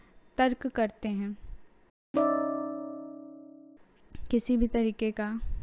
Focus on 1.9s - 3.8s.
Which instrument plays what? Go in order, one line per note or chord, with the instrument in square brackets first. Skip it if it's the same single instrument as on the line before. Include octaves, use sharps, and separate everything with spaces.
[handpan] C#4 D#4 D5 E5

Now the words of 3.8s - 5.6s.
किसी भी तरीके का